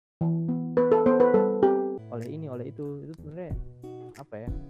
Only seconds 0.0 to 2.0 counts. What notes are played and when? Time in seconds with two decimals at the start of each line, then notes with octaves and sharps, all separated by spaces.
0.21 E3
0.49 B3
0.77 B3 B4
0.92 A4
1.06 B3 C5
1.20 B4
1.34 G3 A4
1.63 C4 G4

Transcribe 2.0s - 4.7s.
oleh ini oleh itu. Itu sebenarnya apa ya